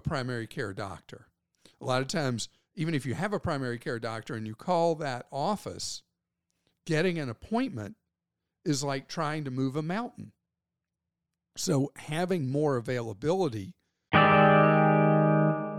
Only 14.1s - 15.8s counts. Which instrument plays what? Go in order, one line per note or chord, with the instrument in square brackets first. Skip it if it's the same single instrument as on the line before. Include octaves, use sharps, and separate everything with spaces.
[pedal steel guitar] D#3 G#3 G4 D5 E6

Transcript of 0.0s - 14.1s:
primary care doctor. A lot of times, even if you have a primary care doctor and you call that office, getting an appointment is like trying to move a mountain. So, having more availability